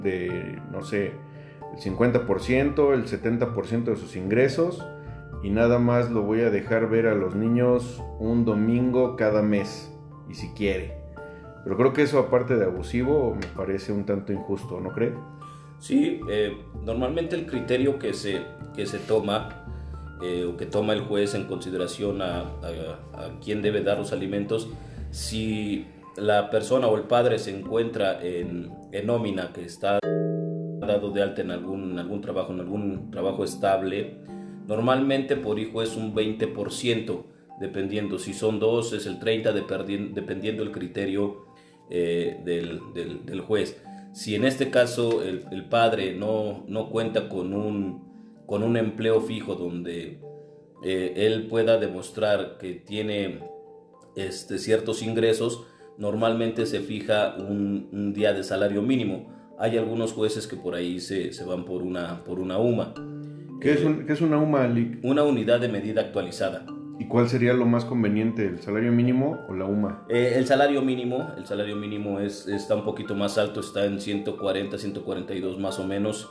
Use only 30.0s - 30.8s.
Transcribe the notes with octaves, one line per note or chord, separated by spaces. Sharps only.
E3 D#4 G4 G#4 A#4 C#5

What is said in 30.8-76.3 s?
dado de alta en algún, algún trabajo, en algún trabajo estable, Normalmente por hijo es un 20%, dependiendo. Si son dos es el 30%, dependiendo el criterio eh, del, juez. Si en este caso el, padre no, no cuenta con un, con un empleo fijo donde eh, él pueda demostrar que tiene este, ciertos ingresos, normalmente se fija un, día de salario mínimo. Hay algunos jueces que por ahí se, van por una, por una UMA. ¿Qué, es, ¿Qué es una UMA, Una unidad de medida actualizada. ¿Y cuál sería lo más conveniente, el salario mínimo o la UMA? Eh, el salario mínimo, el salario mínimo es, está un poquito más alto, está en 140, 142 más o menos,